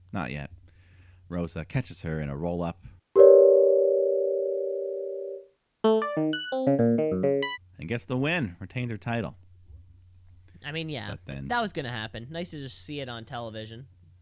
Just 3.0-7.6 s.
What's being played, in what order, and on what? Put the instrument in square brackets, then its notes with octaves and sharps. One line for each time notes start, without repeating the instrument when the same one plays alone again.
[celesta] G4 A#4 B4 C#5 D5
[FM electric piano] A3
D5
D#3
F#6
C4
C#3
A#2
D#3
F#2
C#3
B5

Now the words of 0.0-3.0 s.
Not yet. Rosa catches her in a roll up